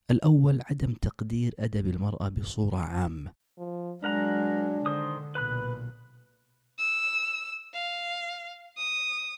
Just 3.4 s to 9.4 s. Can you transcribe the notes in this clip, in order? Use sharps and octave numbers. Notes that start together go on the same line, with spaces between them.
F3
F#3 G#3 D4 A#4 F#5 A#5
D3 D#3 C5 D#6
B1 A#2 B4 B5 F#6
E6
F5
D#6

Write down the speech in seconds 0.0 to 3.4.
الأول عدم تقدير أدب المرأة بصورة عامة.